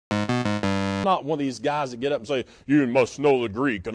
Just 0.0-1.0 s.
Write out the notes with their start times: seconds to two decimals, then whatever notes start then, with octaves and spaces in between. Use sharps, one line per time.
0.11 G#2
0.29 B2
0.45 G#2
0.63 G2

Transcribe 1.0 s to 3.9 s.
not one of these guys that get up and say, you must know the Greek and